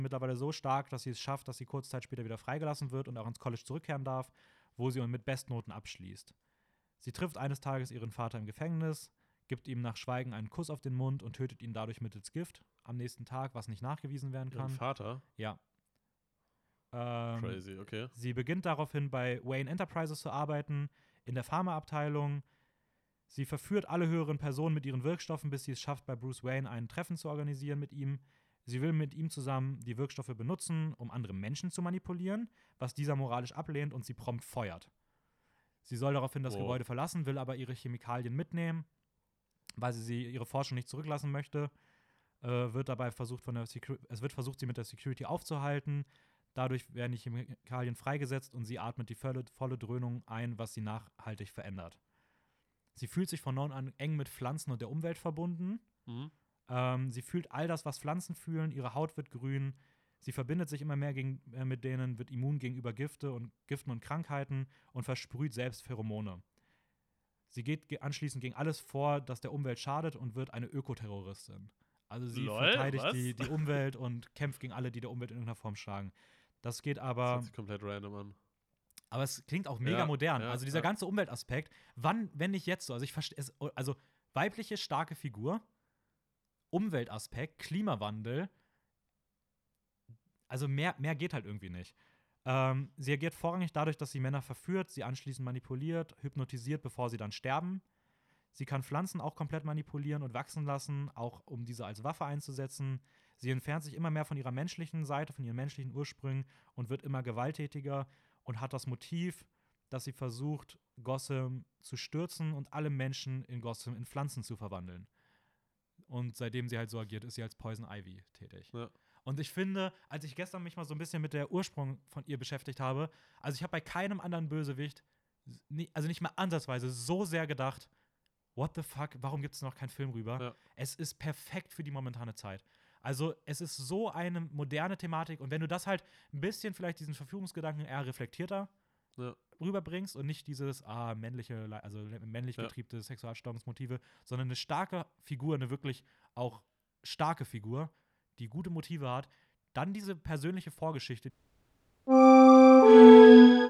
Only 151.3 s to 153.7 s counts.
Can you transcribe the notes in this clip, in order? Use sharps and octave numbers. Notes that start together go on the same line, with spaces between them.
C4 D6
B3 A4 G#6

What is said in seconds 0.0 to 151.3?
mittlerweile so stark, dass sie es schafft, dass sie kurze Zeit später wieder freigelassen wird und auch ins College zurückkehren darf, wo sie mit Bestnoten abschließt. Sie trifft eines Tages ihren Vater im Gefängnis, gibt ihm nach Schweigen einen Kuss auf den Mund und tötet ihn dadurch mittels Gift am nächsten Tag, was nicht nachgewiesen werden Ihren kann. Vater? Ja. Ähm, Crazy, okay. Sie beginnt daraufhin bei Wayne Enterprises zu arbeiten, in der Pharmaabteilung. Sie verführt alle höheren Personen mit ihren Wirkstoffen, bis sie es schafft, bei Bruce Wayne ein Treffen zu organisieren mit ihm. Sie will mit ihm zusammen die Wirkstoffe benutzen, um andere Menschen zu manipulieren, was dieser moralisch ablehnt und sie prompt feuert. Sie soll daraufhin das Wow. Gebäude verlassen, will aber ihre Chemikalien mitnehmen, weil sie, sie ihre Forschung nicht zurücklassen möchte. Äh, wird dabei versucht von der Secu es wird versucht, sie mit der Security aufzuhalten. Dadurch werden die Chemikalien freigesetzt und sie atmet die volle, volle Dröhnung ein, was sie nachhaltig verändert. Sie fühlt sich von nun an eng mit Pflanzen und der Umwelt verbunden. Mhm. Ähm, sie fühlt all das, was Pflanzen fühlen. Ihre Haut wird grün. Sie verbindet sich immer mehr gegen, äh, mit denen, wird immun gegenüber Gifte und Giften und Krankheiten und versprüht selbst Pheromone. Sie geht ge- anschließend gegen alles vor, das der Umwelt schadet und wird eine Ökoterroristin. Also sie Lol, verteidigt was? die, die Umwelt und kämpft gegen alle, die der Umwelt in irgendeiner Form schlagen. Das geht Das aber, sich komplett random an. Aber es klingt auch mega Ja, modern. ja, also dieser ja. ganze Umweltaspekt, wann, wenn nicht jetzt so? Also ich verstehe also weibliche starke Figur, Umweltaspekt, Klimawandel, also mehr, mehr geht halt irgendwie nicht. Ähm, sie agiert vorrangig dadurch, dass sie Männer verführt, sie anschließend manipuliert, hypnotisiert, bevor sie dann sterben. Sie kann Pflanzen auch komplett manipulieren und wachsen lassen, auch um diese als Waffe einzusetzen. Sie entfernt sich immer mehr von ihrer menschlichen Seite, von ihren menschlichen Ursprüngen und wird immer gewalttätiger und hat das Motiv, dass sie versucht, Gotham zu stürzen und alle Menschen in Gotham in Pflanzen zu verwandeln. Und seitdem sie halt so agiert, ist sie als Poison Ivy tätig. Ja. Und ich finde, als ich gestern mich mal so ein bisschen mit der Ursprung von ihr beschäftigt habe, also ich habe bei keinem anderen Bösewicht, also nicht mal ansatzweise, so sehr gedacht, what the fuck, warum gibt es noch keinen Film rüber? Ja. Es ist perfekt für die momentane Zeit. Also es ist so eine moderne Thematik und wenn du das halt ein bisschen vielleicht diesen Verführungsgedanken eher reflektierter Ja. rüberbringst und nicht dieses ah, männliche, also männlich Ja. getriebene Sexualsteuerungsmotive, sondern eine starke Figur, eine wirklich auch starke Figur, die gute Motive hat, dann diese persönliche Vorgeschichte,